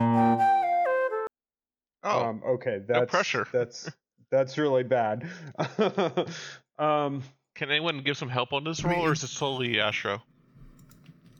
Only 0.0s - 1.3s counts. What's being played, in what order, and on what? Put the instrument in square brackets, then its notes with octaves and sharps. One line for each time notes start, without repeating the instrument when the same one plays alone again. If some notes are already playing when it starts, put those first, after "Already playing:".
Already playing: [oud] A#2
[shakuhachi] G5
G5
F5
C5
A4